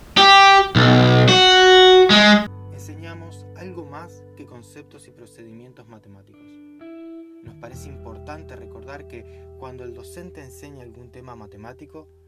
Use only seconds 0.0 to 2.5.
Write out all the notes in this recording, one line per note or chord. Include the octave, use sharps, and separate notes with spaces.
G4
B1
F#4
G#3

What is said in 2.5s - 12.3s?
enseñamos algo más que conceptos y procedimientos matemáticos. Nos parece importante recordar que cuando el docente enseña algún tema matemático,